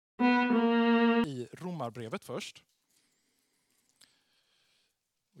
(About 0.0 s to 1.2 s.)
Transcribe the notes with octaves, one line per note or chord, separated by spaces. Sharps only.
B3
A#3